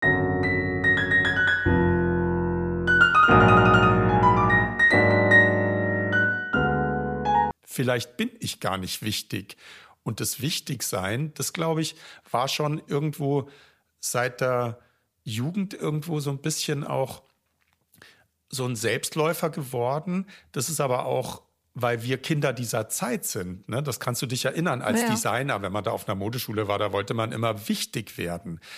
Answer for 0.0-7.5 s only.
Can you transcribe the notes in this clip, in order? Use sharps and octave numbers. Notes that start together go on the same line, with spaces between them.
G#1 F#2 D3 A#6
B6
A#6
G#6
A#6
G#6
F#6
G#6
F1 F2 F3
F#6
F6
D#6
F6
A#1 G#2 F#3 A#3 D#6
F6
D#6
F6
D#6
F6
D#6
G#5
B5
D6
A#6
A#6
G#2 F#3 A#3 D4 B6
B6
A#6
F#6
D2 D3 G#3 B3 F6
G#5
A#5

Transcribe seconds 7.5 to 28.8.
Vielleicht bin ich gar nicht wichtig. Und das Wichtigsein, das glaube ich, war schon irgendwo seit der Jugend irgendwo so ein bisschen auch so ein Selbstläufer geworden. Das ist aber auch weil wir Kinder dieser Zeit sind. Ne? Das kannst du dich erinnern als ja. Designer, wenn man da auf einer Modeschule war, da wollte man immer wichtig werden.